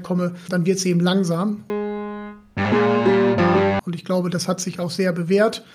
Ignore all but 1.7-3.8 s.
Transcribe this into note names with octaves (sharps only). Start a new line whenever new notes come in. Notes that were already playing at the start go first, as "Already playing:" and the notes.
Already playing: G#3
G2
G#2
A#2 G#3
G3
G2 F3
G3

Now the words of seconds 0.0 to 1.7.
komme, dann wird es eben langsam.